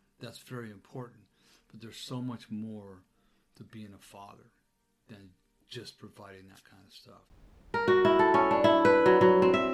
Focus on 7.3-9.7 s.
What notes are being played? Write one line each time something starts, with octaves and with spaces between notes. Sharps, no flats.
A#4
F#4
E4
A4
C#4
D4
E4
B4
F#3
F#3
C4
E5